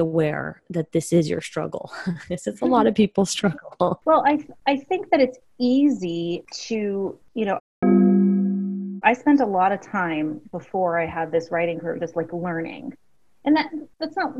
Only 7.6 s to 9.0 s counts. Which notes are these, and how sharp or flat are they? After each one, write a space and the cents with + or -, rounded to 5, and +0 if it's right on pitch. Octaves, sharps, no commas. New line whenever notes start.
G3 +0 B3 +35 F4 +0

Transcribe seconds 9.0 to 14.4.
I spent a lot of time before I had this writing career just like learning. And that that's not